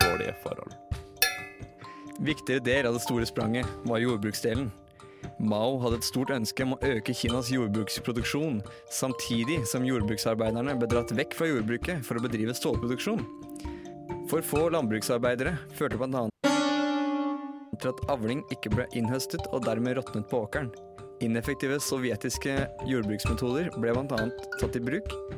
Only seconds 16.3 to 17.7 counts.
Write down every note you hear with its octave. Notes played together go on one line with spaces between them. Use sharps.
C#4 D4